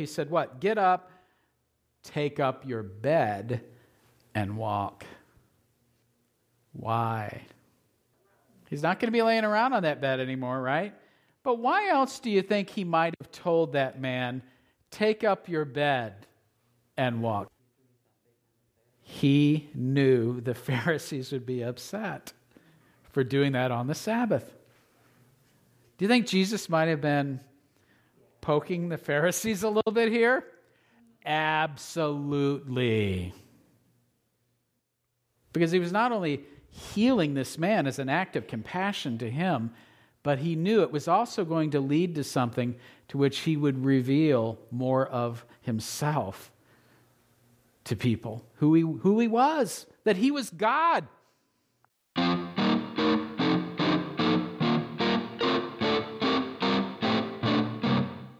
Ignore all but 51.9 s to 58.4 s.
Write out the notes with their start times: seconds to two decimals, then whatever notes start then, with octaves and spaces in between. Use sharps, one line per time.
52.18 F3 C4 F4
52.58 G3 A#3 D#4
52.98 A3 D#4 A#4
53.39 F3 C4 D#4 A4
53.79 D3 F3 C4 D#4 G4
54.19 F3 A#3 D#4 A4
54.61 D#3 A#3 F4
55.00 G3 A#3 F4 A#4
55.41 A3 C4 F4 A#4
55.81 A2 A3 D4 A4
56.22 A3 C4 G4 A#4
56.62 G3 C4 F4 A#4
57.02 A2 A3 C4 G4
57.43 A#2 A3 D4
57.83 C3 G3 A#3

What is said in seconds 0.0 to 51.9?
He said, What? Get up, take up your bed, and walk. Why? He's not going to be laying around on that bed anymore, right? But why else do you think he might have told that man, Take up your bed and walk? He knew the Pharisees would be upset for doing that on the Sabbath. Do you think Jesus might have been poking the Pharisees a little bit here? Absolutely. Because he was not only healing this man as an act of compassion to him, but he knew it was also going to lead to something to which he would reveal more of himself to people who he, who he was, that he was God.